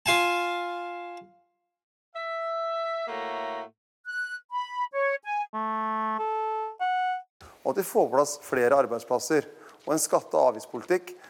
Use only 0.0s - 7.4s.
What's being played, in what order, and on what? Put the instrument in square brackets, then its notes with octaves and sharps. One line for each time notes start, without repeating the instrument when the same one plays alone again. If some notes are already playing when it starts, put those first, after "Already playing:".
[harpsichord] F4 F5 G#5 A5
[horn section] E5
A2 A3 A#3 F#4 A#5
[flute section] F#6
B5
C#5
G#5
[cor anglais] A3
A4
F#5